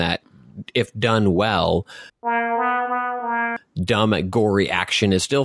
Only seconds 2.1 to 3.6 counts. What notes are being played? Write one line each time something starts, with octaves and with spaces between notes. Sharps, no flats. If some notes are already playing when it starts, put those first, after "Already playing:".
A#3
B3
B3
A#3